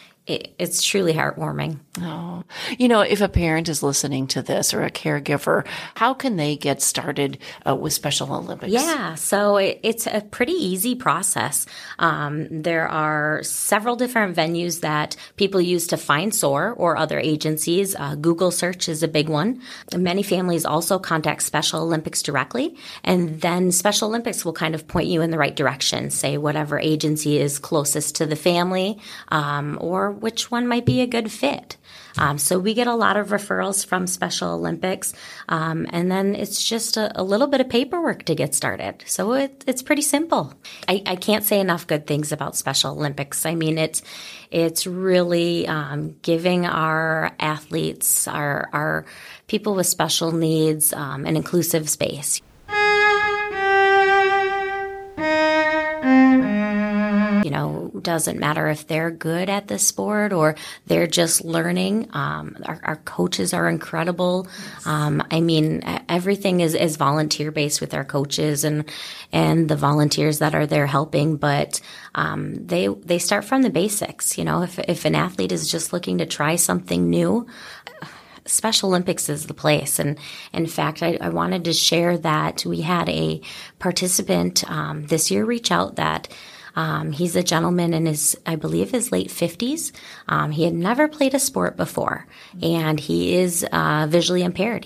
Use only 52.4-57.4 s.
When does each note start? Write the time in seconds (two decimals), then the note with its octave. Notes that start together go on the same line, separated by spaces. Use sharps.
52.71 G#4
53.54 G4
55.20 D#4
56.03 C4
56.44 G#3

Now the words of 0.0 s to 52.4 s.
it, it's truly heartwarming. Oh, you know, if a parent is listening to this or a caregiver, how can they get started uh, with Special Olympics? Yeah, so it, it's a pretty easy process. Um, there are several different venues that people use to find SOAR or other agencies. Uh, Google search is a big one. Many families also contact Special Olympics directly, and then Special Olympics will kind of point you in the right direction, say whatever agency is closest to the family, um, or which one might be a good fit. Um, so we get a lot of referrals from Special Olympics, um, and then it's just a, a, little bit of paperwork to get started. So it, it's pretty simple. I, I, can't say enough good things about Special Olympics. I mean, it's it's really um, giving our athletes, our our people with special needs, um, an inclusive space.